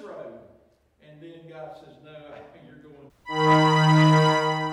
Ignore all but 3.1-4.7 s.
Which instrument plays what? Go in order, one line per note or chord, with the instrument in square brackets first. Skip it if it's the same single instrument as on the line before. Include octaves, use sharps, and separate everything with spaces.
[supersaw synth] D#3 B5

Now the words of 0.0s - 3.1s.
road, and then God says, No, you're going